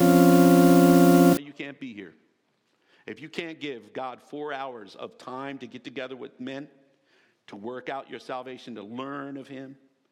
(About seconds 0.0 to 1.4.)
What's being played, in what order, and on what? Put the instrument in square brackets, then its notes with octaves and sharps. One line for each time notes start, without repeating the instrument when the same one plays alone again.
[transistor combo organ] F3 C4 C#4 F4